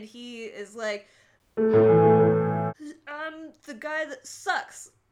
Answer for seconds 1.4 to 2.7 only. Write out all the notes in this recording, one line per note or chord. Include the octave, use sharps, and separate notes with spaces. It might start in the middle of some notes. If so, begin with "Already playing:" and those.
A3
A2
E3
A3
A2